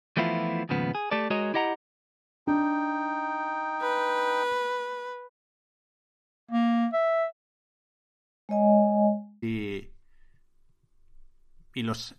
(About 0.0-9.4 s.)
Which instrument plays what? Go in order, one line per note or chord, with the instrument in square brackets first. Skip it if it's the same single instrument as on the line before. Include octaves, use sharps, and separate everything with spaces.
[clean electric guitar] E3 F3 A3 B3 E4 F4
D#2 G#2 C#3 F3 B3
G#4
A3 G4 A4 D5
G#3 F#4 G#4 A#4 C#5 D#5
E4 G4 D#5 F#5 A#5
[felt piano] D4 [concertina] D#4 G5
[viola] B4
[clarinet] A#3
E5
[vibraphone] G#3 C#5 D#5 G#5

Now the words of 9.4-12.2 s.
y, y los